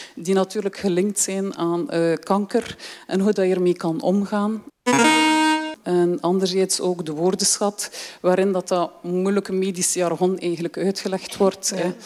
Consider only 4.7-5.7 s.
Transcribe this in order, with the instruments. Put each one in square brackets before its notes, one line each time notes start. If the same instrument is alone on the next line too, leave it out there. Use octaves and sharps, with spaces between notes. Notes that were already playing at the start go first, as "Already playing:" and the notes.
[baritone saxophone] B3
C#3
A#3
D#4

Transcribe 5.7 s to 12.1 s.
En anderzijds ook de woordenschat, waarin dat, dat moeilijke medische jargon eigenlijk uitgelegd wordt.